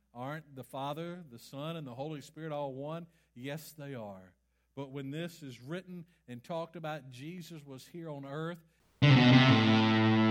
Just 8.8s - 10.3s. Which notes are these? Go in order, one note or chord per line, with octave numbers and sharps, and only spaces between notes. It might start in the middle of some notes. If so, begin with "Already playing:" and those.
D3
C3
B2
C3
A2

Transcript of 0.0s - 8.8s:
Aren't the Father, the Son, and the Holy Spirit all one? Yes, they are. But when this is written and talked about, Jesus was here on earth.